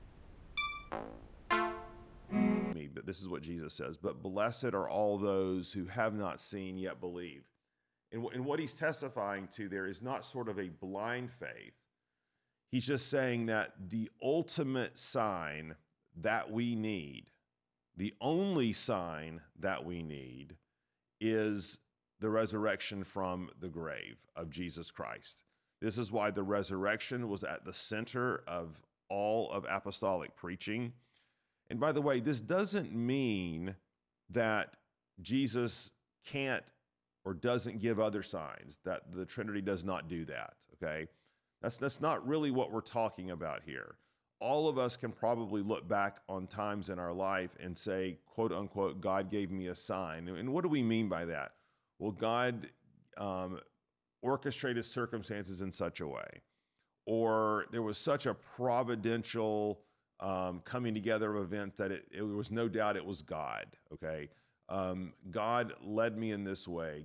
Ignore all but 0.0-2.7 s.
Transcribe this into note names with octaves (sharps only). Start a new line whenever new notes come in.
D6
A1
A3 F4
B2 F#3 G#3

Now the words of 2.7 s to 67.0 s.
me. But this is what Jesus says. But blessed are all those who have not seen yet believe. And, and what he's testifying to there is not sort of a blind faith. He's just saying that the ultimate sign that we need, the only sign that we need, is the resurrection from the grave of Jesus Christ. This is why the resurrection was at the center of all of apostolic preaching. And by the way, this doesn't mean that Jesus can't or doesn't give other signs, that the Trinity does not do that, okay? That's, that's not really what we're talking about here. All of us can probably look back on times in our life and say, quote unquote, God gave me a sign. And what do we mean by that? Well, God um, orchestrated circumstances in such a way, or there was such a providential um, coming together of event that it, it, was no doubt it was God. Okay. Um, God led me in this way.